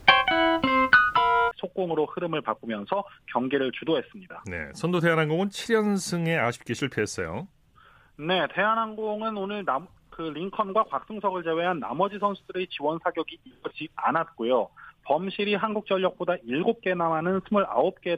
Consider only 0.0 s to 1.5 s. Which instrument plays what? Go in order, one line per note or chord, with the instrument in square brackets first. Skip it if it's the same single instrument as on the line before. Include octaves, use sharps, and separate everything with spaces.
[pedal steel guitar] C5 C#5 G5
E4 F#5
C4 C5
D#6 F#6
A#4 F5 B5 E6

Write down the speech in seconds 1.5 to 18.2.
속공으로 흐름을 바꾸면서 경기를 주도했습니다. 네, 선두 대한항공은 7연승에 아쉽게 실패했어요. 네, 대한항공은 오늘 남, 그 링컨과 곽승석을 제외한 나머지 선수들의 지원 사격이 이루어지지 않았고요. 범실이 한국전력보다 7개 남아는 29개에